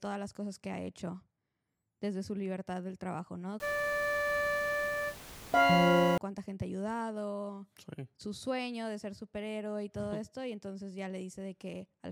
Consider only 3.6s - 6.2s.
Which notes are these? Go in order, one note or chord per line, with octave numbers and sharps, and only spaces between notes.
D5
C#4 F5 B5
F3